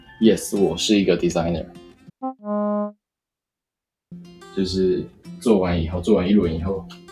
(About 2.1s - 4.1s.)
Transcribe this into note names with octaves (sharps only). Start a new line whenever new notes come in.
C4
G#3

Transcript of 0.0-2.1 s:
Yes，我是一个 designer，